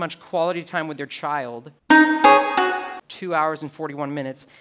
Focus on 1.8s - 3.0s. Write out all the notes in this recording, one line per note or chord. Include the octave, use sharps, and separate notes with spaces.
D#4
G#4 C#5
F#4